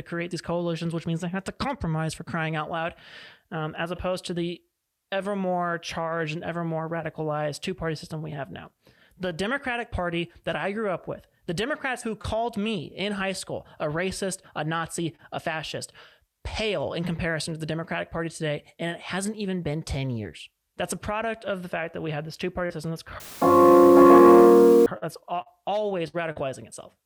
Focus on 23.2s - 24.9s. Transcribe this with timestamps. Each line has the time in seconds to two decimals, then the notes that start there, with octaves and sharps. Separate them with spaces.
23.42 G2 F3 C#4 F4
23.96 C#4 F4
24.10 A#3 C#4